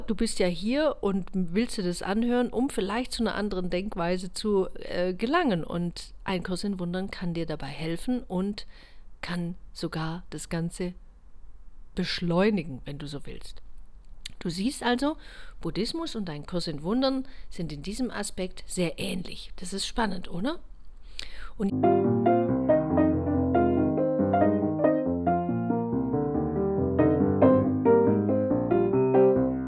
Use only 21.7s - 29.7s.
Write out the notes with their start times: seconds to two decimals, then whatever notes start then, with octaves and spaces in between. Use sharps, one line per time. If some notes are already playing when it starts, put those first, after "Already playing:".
Already playing: G#1
21.83 G3 F4 F5
22.04 A#2
22.26 C4 F4 F5
22.48 C2
22.69 D#3 D#4 D#5
22.90 F2
22.97 D#4 D#5
23.13 F1
23.26 D4 D5
23.33 F1
23.54 G#3 F4 F5
23.77 D#3
23.97 C4
24.19 G2
24.33 F5
24.41 G#3 D#4 D#5
24.62 D#3
24.79 D5
24.84 C4 D#4 D#5
25.06 F2
25.27 F3 F4 F5
25.49 A#2
25.70 A#3
25.92 C2
26.13 D3
26.34 D#2
26.56 G3
26.77 F1
26.99 D3 D#4 D#5
27.20 G2
27.42 G#1 C4 C5
27.64 G#1
27.85 G3 A#3 A#4
28.07 G#2
28.29 C4
28.50 A#1
28.71 G3 F4
28.93 C3
29.14 G3 C4 G4
29.36 C2